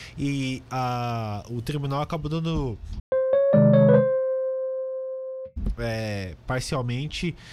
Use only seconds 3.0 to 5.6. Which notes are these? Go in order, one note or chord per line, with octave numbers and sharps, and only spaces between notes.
C5
C#5
C3 D#3 G#3 D5
C#5
B4
C5